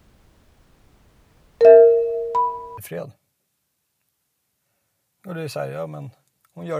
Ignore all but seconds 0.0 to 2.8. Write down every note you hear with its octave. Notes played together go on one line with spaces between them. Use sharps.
A#4 E5
B5